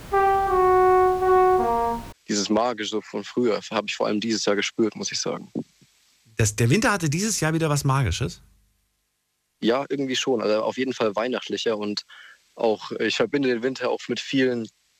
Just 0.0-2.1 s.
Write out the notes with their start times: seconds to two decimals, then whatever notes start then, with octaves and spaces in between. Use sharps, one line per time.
0.13 G4
0.49 F#4
1.22 F#4
1.58 A#3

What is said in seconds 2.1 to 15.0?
dieses Magische von früher. Habe ich vor allem dieses Jahr gespürt, muss ich sagen. Das, der Winter hatte dieses Jahr wieder was Magisches? Ja, irgendwie schon. Also auf jeden Fall weihnachtlicher und auch, ich verbinde den Winter auch mit vielen,